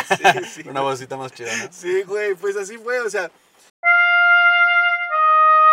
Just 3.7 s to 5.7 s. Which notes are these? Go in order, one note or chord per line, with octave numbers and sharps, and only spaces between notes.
F5
D#5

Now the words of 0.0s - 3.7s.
Sí, sí. Una vocita más chida, ¿no? Sí, güey, pues así fue, o sea,